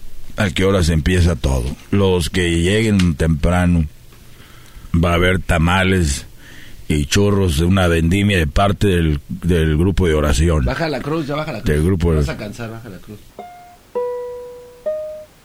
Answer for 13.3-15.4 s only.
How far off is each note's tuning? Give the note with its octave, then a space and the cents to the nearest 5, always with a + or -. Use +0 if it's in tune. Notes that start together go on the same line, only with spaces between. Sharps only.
F5 +25
B4 -15
D#5 -15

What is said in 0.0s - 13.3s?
a qué horas empieza todo. Los que lleguen temprano va a haber tamales y churros de una vendimia de parte del, del, grupo de oración. Baja la cruz, ya baja la cruz. Del grupo te vas a cansar, baja la cruz.